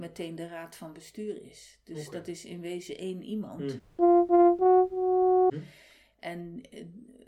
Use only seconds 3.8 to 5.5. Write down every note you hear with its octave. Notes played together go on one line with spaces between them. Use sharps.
F4
F4
F#4
F#4